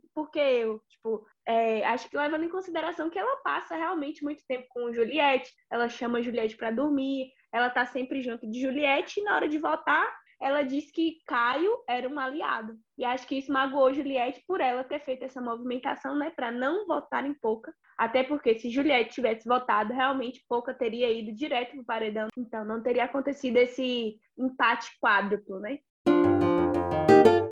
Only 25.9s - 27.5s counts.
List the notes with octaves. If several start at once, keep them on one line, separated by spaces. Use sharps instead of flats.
F3 D4 F4
G2
F3
F2
F2
D#3
A#3 D#4 G4
G2 F4 A4